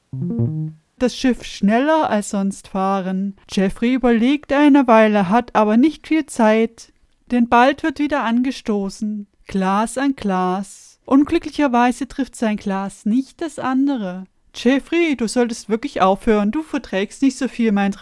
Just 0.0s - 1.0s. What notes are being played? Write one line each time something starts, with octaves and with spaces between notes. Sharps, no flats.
C3
F3
A#3
A#2
D#3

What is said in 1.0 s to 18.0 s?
das Schiff schneller als sonst fahren. Jeffrey überlegt eine Weile, hat aber nicht viel Zeit, denn bald wird wieder angestoßen. Glas an Glas. Unglücklicherweise trifft sein Glas nicht das andere. Jeffrey, du solltest wirklich aufhören. Du verträgst nicht so viel, meint